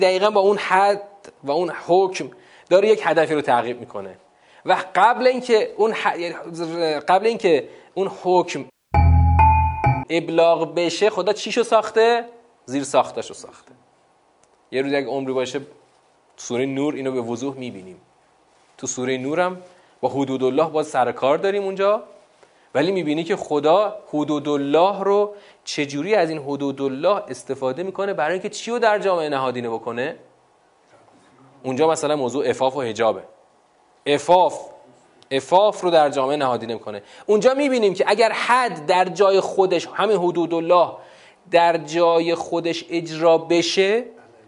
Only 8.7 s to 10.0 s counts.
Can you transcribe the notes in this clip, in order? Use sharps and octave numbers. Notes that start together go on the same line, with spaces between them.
E1 E2 C3 G#5
A5
C3 G#5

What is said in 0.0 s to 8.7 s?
دقیقا با اون حد و اون حکم داره یک هدفی رو تعقیب می‌کنه. و قبل اینکه اون یعنی قبل اینکه اون حکم